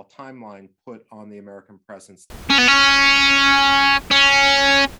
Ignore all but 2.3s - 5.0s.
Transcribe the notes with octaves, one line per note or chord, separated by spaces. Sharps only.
C#4
B3
C#4
C#4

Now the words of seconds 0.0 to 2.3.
a timeline put on the American presence